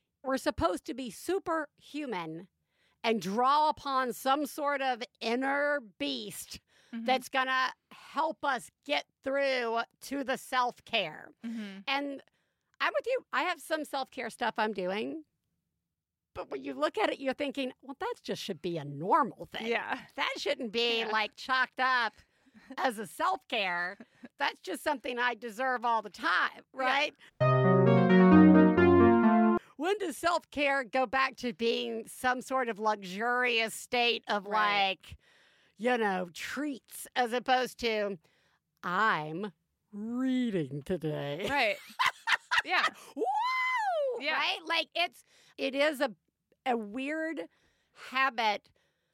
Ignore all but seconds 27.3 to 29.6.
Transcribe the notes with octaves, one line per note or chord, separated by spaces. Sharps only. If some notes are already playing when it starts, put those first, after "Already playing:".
C3 D#5
F#3
A#3 C#5
C5
F#3 A#4
F#4
F#2 D#4
A#3 D#4
F#2 F4
A#3
A3